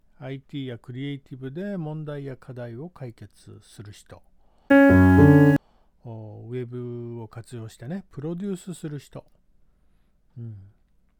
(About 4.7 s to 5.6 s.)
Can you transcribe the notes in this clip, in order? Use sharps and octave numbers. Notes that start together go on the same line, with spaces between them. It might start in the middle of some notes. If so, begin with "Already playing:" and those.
Already playing: C#4
F#2
D3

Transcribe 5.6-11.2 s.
ウェブを活用してね、プロデュースする人。うん